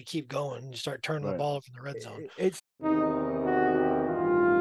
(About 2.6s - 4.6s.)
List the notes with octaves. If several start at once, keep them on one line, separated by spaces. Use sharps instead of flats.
E2 C3 D#3 D#4
F#4
G4
A1 G2 D#3 F4